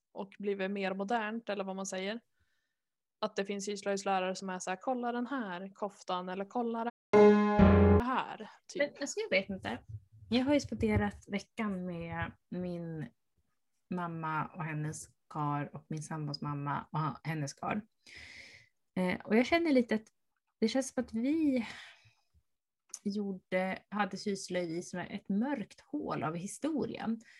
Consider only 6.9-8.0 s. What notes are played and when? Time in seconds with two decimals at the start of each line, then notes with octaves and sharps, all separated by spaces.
7.13 G#3
7.59 F2 G3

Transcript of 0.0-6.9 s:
och blivit mer modernt eller vad man säger. Att det finns syslöjdslärare som är så här, kolla den här koftan eller kolla det